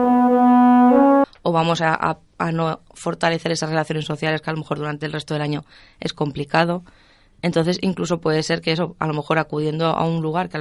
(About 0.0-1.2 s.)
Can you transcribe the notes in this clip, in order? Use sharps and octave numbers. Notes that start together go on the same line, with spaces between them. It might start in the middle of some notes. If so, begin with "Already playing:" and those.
Already playing: B3
B3
C#4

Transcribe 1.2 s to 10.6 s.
o vamos a, a- a no fortalecer esas relaciones sociales que a lo mejor durante el resto del año es complicado. Entonces incluso puede ser que eso, a lo mejor acudiendo a un lugar que a